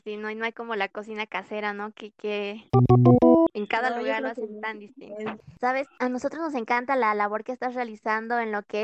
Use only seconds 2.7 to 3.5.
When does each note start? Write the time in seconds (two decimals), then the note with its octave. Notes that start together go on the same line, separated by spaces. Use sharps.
2.74 B2 G4
2.89 B2 F#4
3.05 B3 F4
3.22 B3 E4